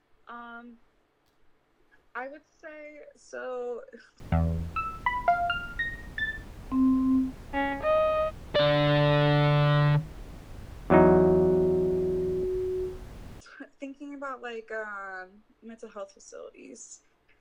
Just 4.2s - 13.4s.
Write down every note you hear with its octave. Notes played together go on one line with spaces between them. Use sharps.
E2
E6
B5
F5
F6
A#6
A6
C4
C#4
D#5
D3 D5
E2 F#3 D#4 F#4